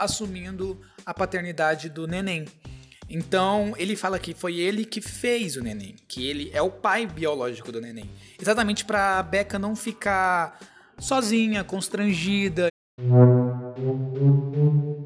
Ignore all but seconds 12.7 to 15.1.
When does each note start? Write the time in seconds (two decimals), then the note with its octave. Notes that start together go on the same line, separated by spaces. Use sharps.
13.00 B2
13.78 C3
14.17 C#3
14.55 D3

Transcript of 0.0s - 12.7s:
assumindo a paternidade do neném. Então ele fala que foi ele que fez o neném, que ele é o pai biológico do neném. Exatamente para Becca não ficar sozinha, constrangida,